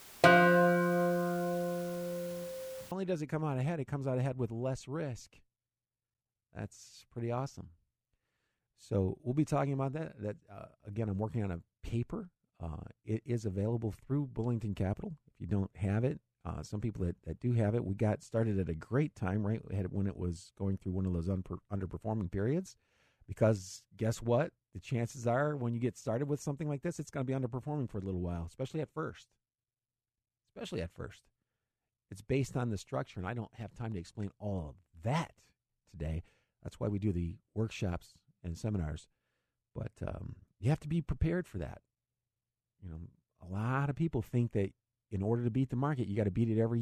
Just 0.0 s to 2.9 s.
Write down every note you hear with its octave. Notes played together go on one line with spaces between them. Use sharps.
F3 C5 F5 F#6